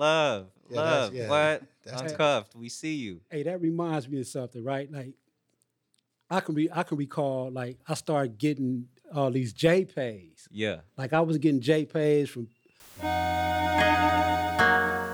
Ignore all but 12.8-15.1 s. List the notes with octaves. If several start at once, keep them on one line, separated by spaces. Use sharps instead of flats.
F2 D#4 F#5
G#4 D#5
F#3 A#3